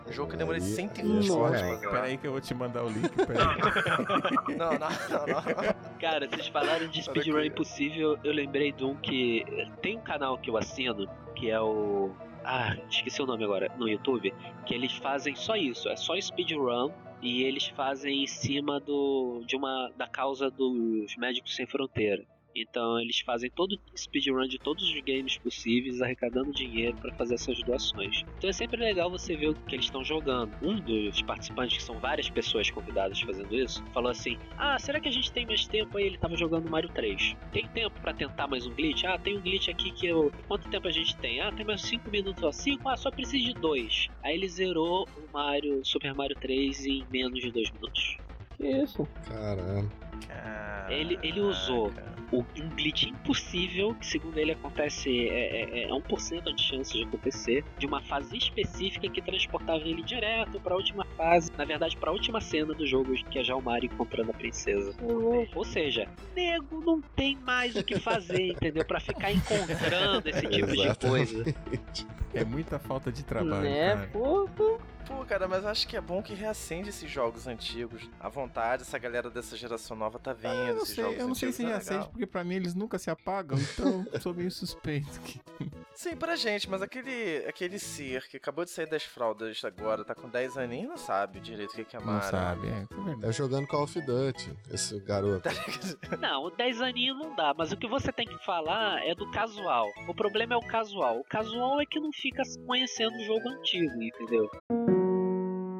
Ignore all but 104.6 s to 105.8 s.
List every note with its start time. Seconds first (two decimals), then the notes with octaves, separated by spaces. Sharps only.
104.70 A#3
104.88 F#3